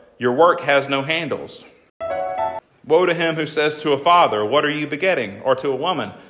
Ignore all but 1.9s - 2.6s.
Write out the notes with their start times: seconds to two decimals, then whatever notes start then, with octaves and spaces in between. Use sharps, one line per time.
2.01 E5
2.10 C#5 F#5
2.38 E5 A5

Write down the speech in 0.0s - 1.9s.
your work has no handles.